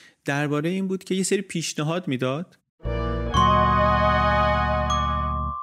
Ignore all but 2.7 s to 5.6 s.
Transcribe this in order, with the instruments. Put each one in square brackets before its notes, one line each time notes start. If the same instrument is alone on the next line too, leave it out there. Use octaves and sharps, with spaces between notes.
[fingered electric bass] A#1 [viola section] E3 A#3 D5
[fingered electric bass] D2 A#2 F#3 [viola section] D#5 F#5 G#5 [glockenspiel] C6 C#6
[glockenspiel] D6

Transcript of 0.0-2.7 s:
درباره این بود که یه سری پیشنهاد می‌داد.